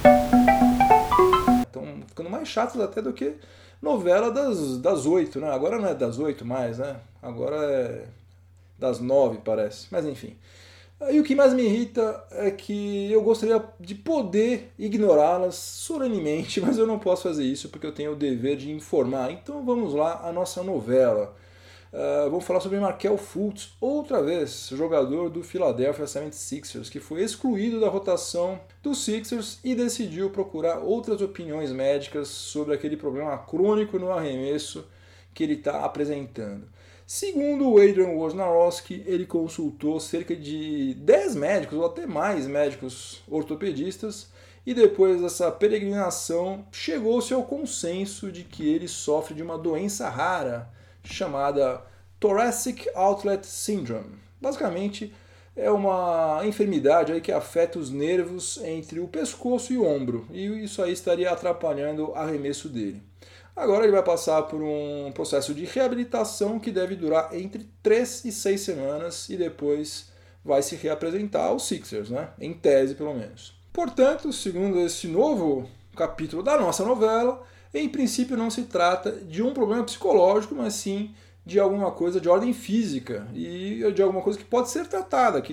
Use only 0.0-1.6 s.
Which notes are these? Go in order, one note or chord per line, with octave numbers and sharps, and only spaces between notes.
B3 D5 F#5
B3
E5 G5
B3
G5
A4 F#5 A5
B5 D6
F#4
C6 E6
B3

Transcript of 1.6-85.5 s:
Estão ficando mais chatas até do que novela das das oito, né? Agora não é das oito mais, né? Agora é das nove parece, mas enfim. E o que mais me irrita é que eu gostaria de poder ignorá-las solenemente, mas eu não posso fazer isso porque eu tenho o dever de informar. Então vamos lá, a nossa novela. Uh, vamos falar sobre Markel Fultz, outra vez, jogador do Philadelphia 76ers, que foi excluído da rotação dos Sixers e decidiu procurar outras opiniões médicas sobre aquele problema crônico no arremesso que ele está apresentando. Segundo o Adrian Wojnarowski, ele consultou cerca de 10 médicos ou até mais médicos ortopedistas e depois dessa peregrinação chegou-se ao consenso de que ele sofre de uma doença rara chamada Thoracic Outlet Syndrome. Basicamente, é uma enfermidade aí que afeta os nervos entre o pescoço e o ombro, e isso aí estaria atrapalhando o arremesso dele. Agora ele vai passar por um processo de reabilitação que deve durar entre 3 e 6 semanas e depois vai se reapresentar aos Sixers, né? em tese pelo menos. Portanto, segundo esse novo capítulo da nossa novela, em princípio não se trata de um problema psicológico, mas sim de alguma coisa de ordem física e de alguma coisa que pode ser tratada, que